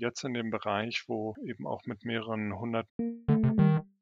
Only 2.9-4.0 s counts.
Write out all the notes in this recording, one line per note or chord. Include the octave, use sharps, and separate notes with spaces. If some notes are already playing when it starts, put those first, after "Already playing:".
A#3
D3 A3
C3
D#3 G3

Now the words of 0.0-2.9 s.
jetzt in den Bereich, wo eben auch mit mehreren hundert